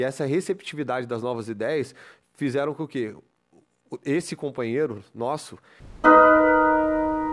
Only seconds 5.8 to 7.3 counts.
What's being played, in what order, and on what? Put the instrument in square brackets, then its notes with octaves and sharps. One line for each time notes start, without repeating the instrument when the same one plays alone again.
[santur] D#4 A#4 B4 D#6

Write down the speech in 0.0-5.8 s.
essa receptividade das novas ideias fizeram com que esse companheiro nosso,